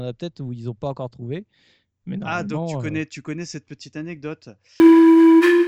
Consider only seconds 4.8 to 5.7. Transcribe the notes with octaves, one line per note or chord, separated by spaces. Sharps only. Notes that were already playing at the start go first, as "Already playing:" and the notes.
Already playing: E4
F4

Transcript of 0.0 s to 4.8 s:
en a peut-être où ils n'ont pas encore trouvé ah, donc tu euh, connais, tu connais cette petite anecdote.